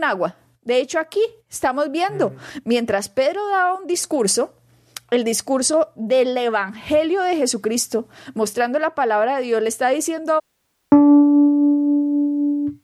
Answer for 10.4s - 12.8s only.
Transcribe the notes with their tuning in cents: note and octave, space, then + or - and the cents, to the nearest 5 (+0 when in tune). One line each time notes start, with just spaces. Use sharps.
D4 -25